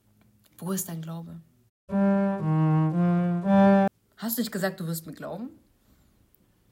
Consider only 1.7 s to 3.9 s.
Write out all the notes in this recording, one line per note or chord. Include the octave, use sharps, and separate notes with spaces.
G3
D#3
F3
G3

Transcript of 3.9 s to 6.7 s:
Hast du nicht gesagt, du wirst mir glauben?